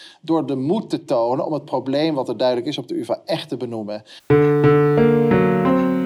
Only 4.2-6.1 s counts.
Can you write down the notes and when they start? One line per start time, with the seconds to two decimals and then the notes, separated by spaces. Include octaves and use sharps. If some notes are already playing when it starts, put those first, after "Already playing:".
4.30 D3
4.64 D3
4.97 A#3
5.31 F#3
5.65 C4